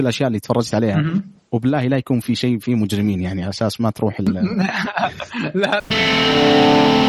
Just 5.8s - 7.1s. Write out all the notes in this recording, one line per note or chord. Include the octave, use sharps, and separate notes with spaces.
A3 C4
D3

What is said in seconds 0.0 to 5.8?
الأشياء اللي تفرجت عليها؟ وبالله لا يكون في شيء فيه مجرمين يعني على أساس ما تروح لا